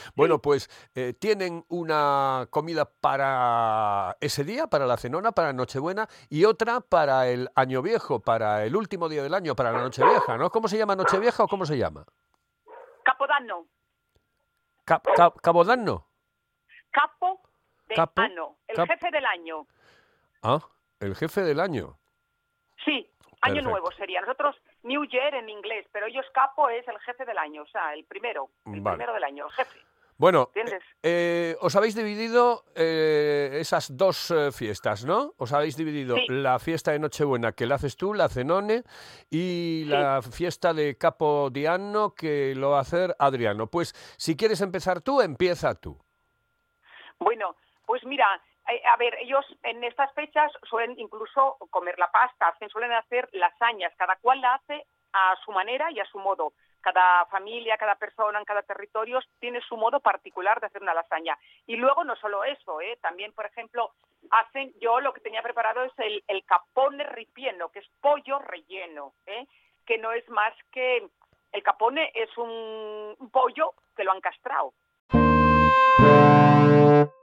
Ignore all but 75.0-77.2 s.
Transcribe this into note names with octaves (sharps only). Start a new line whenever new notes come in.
D#2 A#3 D4 C5
B2 D3 G#3 D4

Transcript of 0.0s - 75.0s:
Bueno, pues eh, tienen una comida para ese día, para la cenona, para Nochebuena, y otra para el Año Viejo, para el último día del año, para la Nochevieja, ¿no? ¿Cómo se llama Nochevieja o cómo se llama? Capodano, Cap- cap- capo de Capo, ano, el cap- jefe del año. Ah, el jefe del año. Sí, año Perfecto. nuevo sería. Nosotros New Year en inglés, pero ellos capo es el jefe del año, o sea, el primero, el Vale. primero del año, el jefe. Bueno, ¿Entiendes? eh, os habéis dividido eh, esas dos eh, fiestas, ¿no? Os habéis dividido Sí. la fiesta de Nochebuena que la haces tú, la Cenone, y Sí. la fiesta de Capo Diano que lo va a hacer Adriano. Pues si quieres empezar tú, empieza tú. Bueno, pues mira, eh, a ver, ellos en estas fechas suelen incluso comer la pasta, suelen hacer lasañas, cada cual la hace a su manera y a su modo. Cada familia, cada persona en cada territorio tiene su modo particular de hacer una lasaña. Y luego no solo eso, ¿eh? también, por ejemplo, hacen, yo lo que tenía preparado es el, capone ripieno, que es pollo relleno, ¿eh? que no es más que, el capone es un, pollo que lo han castrado,